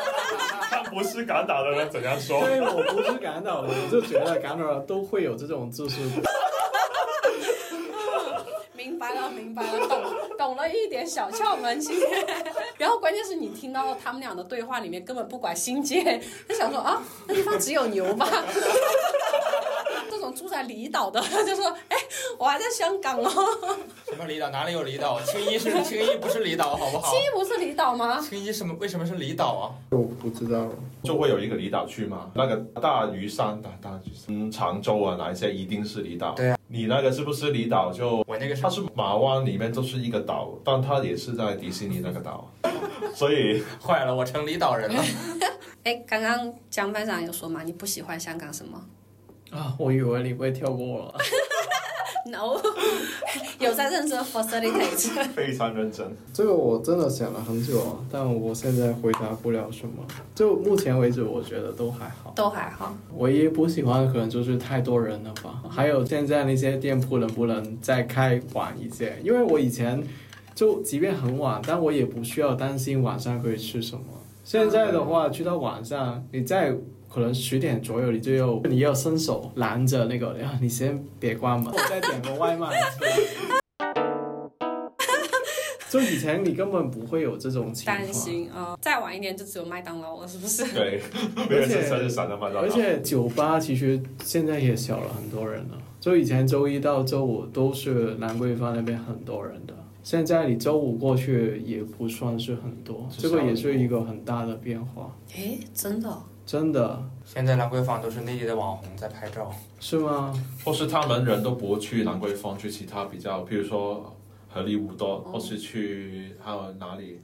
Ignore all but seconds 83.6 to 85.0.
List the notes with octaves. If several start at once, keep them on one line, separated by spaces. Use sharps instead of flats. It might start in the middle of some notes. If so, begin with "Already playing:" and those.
D4 G4 F#5 A#5
D3 A#3 B3 D#4 A4 B4
B3 D#4 E4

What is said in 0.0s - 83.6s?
他 不是港岛的人怎样说？对，我不是港岛人，我就觉得港岛人都会有这种自私。明白了，明白了，懂懂了一点小窍门。今天，然后关键是你听到他们俩的对话里面根本不管新界，就想说啊，那地方只有牛吧。住在离岛的 就说，哎，我还在香港哦。什么离岛？哪里有离岛？青衣是青衣，不是离岛，好不好青衣？不是离岛吗？青衣什么？为什么是离岛啊？我不知道，就会有一个离岛区嘛，那个大屿山、大大屿山、嗯常州啊，哪一些一定是离岛。对啊，你那个是不是离岛就？我那个是它是马湾里面就是一个岛，但它也是在迪士尼那个岛，所以坏了，我成离岛人了。哎，刚刚江班长有说嘛，你不喜欢香港什么啊，我以为你会跳过我了。No，有在认真 facilitate。非常认真。这个我真的想了很久啊，但我现在回答不了什么。就目前为止，我觉得都还好。都还好，唯一不喜欢的可能就是太多人了吧，还有现在那些店铺能不能再开晚一些？因为我以前就即便很晚，但我也不需要担心晚上可以吃什么。现在的话，去到晚上，你在可能十点左右，你就要你要伸手拦着那个，然后，你先别关门， 我再点个外卖。